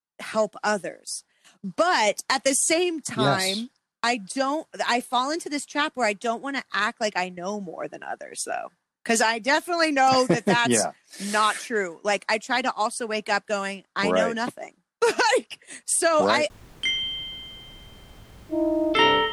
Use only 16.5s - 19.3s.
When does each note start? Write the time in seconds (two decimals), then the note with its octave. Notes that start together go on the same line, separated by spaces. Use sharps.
16.83 C7 G7
18.51 D#4 E4
18.95 G2 C3 A4 A#5 C7 G7